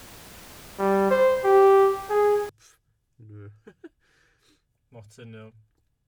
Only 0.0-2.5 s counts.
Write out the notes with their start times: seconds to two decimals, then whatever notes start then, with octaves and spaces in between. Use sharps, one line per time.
0.79 G3
1.11 C5
1.44 G4
2.10 G#4